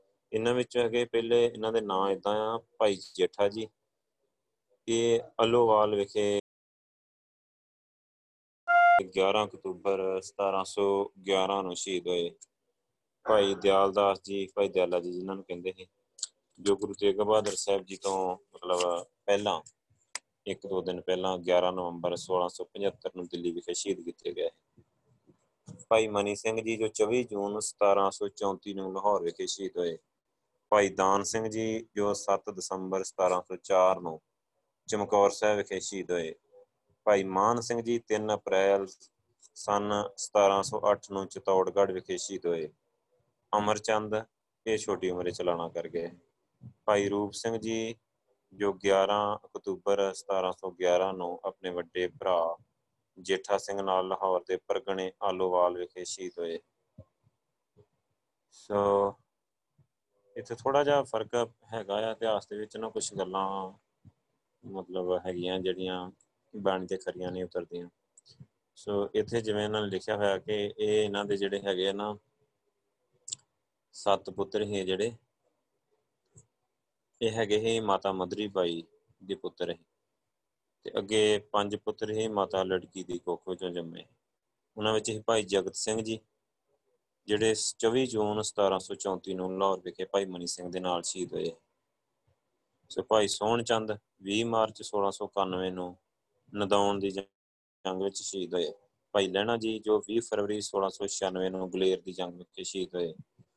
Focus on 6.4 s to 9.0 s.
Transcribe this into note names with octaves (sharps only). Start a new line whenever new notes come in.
F5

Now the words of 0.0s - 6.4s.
ਇਹਨਾਂ ਵਿੱਚ ਹੈਗੇ ਪਹਿਲੇ ਇਹਨਾਂ ਦੇ ਨਾਂ ਇਦਾਂ ਆ, ਭਾਈ ਜੇਠਾ ਜੀ ਇਹ ਅਲੋਵਾਲ ਵਿਖੇ